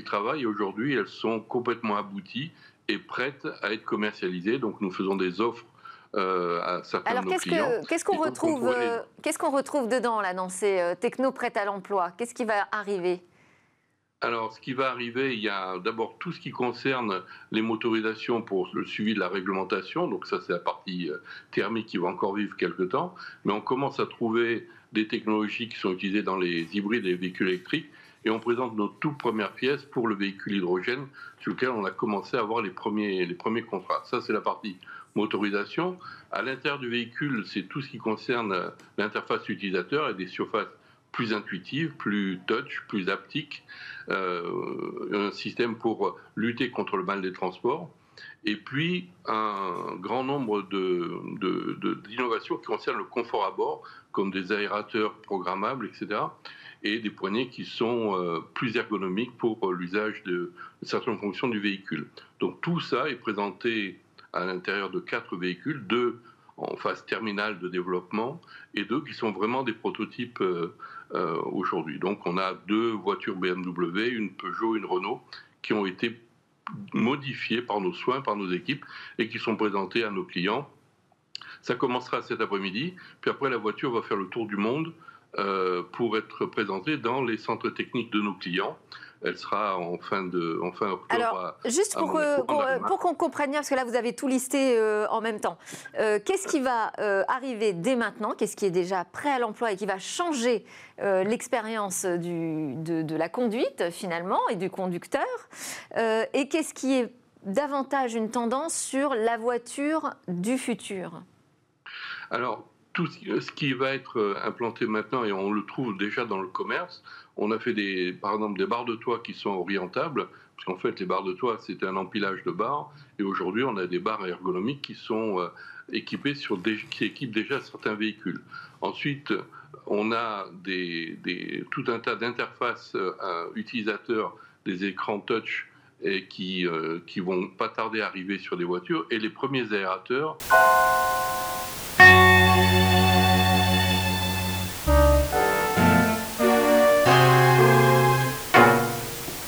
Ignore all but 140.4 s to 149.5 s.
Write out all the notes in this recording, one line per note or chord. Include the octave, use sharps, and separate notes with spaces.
C5 E5 F#5 A5 C6 F#6
F#2 F#4 A5
C#2 D4 D#4
G2 D#3 A4 F#5
F#2 B2 F3 A3 A4 F5
A#3 D4 F#4 D5
C3 F#4 G#4 C5 G5 G#5 C6
A#3 F#4 A4
A#2 C#3 A#3 B3 F4 F#4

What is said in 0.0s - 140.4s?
travail. Aujourd'hui, elles sont complètement abouties et prêtes à être commercialisées. Donc nous faisons des offres euh, à certains Alors, de nos clients. qu'est-ce qu'on retrouve, euh, qu'est-ce qu'on retrouve dedans là dans ces euh, techno prêtes à l'emploi? Qu'est-ce qui va arriver? Alors, ce qui va arriver, il y a d'abord tout ce qui concerne les motorisations pour le suivi de la réglementation. Donc ça, c'est la partie thermique qui va encore vivre quelques temps. Mais on commence à trouver des technologies qui sont utilisées dans les hybrides et les véhicules électriques. Et on présente nos toutes premières pièces pour le véhicule hydrogène, sur lequel on a commencé à avoir les premiers, les premiers contrats. Ça, c'est la partie motorisation. À l'intérieur du véhicule, c'est tout ce qui concerne euh, l'interface utilisateur et des surfaces plus intuitive, plus touch, plus haptique, euh, un système pour lutter contre le mal des transports, et puis un grand nombre d'innovations de, qui concernent le confort à bord, comme des aérateurs programmables, etc., et des poignées qui sont euh, plus ergonomiques pour l'usage de, certaines fonctions du véhicule. Donc tout ça est présenté à l'intérieur de quatre véhicules, deux en phase terminale de développement et deux qui sont vraiment des prototypes euh, euh, aujourd'hui. Donc on a deux voitures BMW, une Peugeot, une Renault qui ont été modifiés par nos soins, par nos équipes et qui sont présentés à nos clients. Ça commencera cet après-midi, puis après la voiture va faire le tour du monde euh, pour être présentée dans les centres techniques de nos clients. Elle sera en fin, de, en fin octobre. Alors, juste pour, pour, qu'on comprenne bien, parce que là, vous avez tout listé euh, en même temps. Euh, qu'est-ce qui va arriver dès maintenant Qu'est-ce qui est déjà prêt à l'emploi et qui va changer l'expérience de, de, la conduite, finalement, et du conducteur Et qu'est-ce qui est davantage une tendance sur la voiture du futur? Alors, tout ce qui va être euh, implanté maintenant, et on le trouve déjà dans le commerce, on a fait des, par exemple des barres de toit qui sont orientables, parce qu'en fait les barres de toit c'était un empilage de barres, et aujourd'hui on a des barres ergonomiques qui sont euh, équipées sur qui équipent déjà certains véhicules. Ensuite, on a des, des tout un tas d'interfaces euh, utilisateurs, des écrans touch et qui, qui vont pas tarder à arriver sur des voitures, et les premiers aérateurs